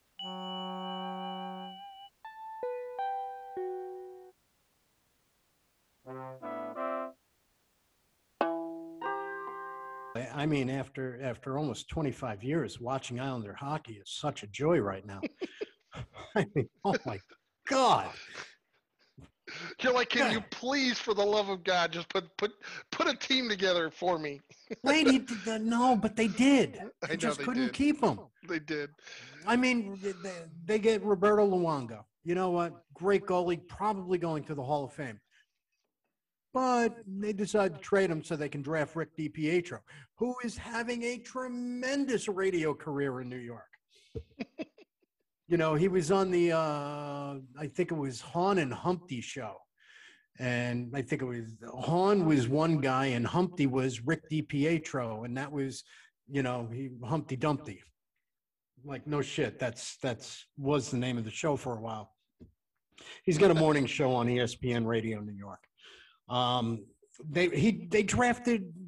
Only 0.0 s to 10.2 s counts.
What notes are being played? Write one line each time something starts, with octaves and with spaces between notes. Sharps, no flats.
F#3 G5 F#7
A5
B4
G5
F#4
C3
A2 B3 D4 E4 E5
C4 F4 D5 E5
E3
G4 C5 A#5
C6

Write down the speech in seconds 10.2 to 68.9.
I mean, after after almost 25 years, watching Islander hockey is such a joy right now. I mean, oh my God. You're like, can you please, for the love of God, just put put put a team together for me? Lady, no, but they did. They just they couldn't did. keep them. They did. I mean, they, they get Roberto Luongo. You know what? Great goalie, probably going to the Hall of Fame but they decide to trade him so they can draft Rick DiPietro, who is having a tremendous radio career in New York. you know, he was on the, uh, I think it was Hahn and Humpty show. And I think it was Hahn was one guy and Humpty was Rick DiPietro. And that was, you know, he Humpty Dumpty. Like, no shit. That's, that's was the name of the show for a while. He's got a morning show on ESPN Radio New York. Um, they he they drafted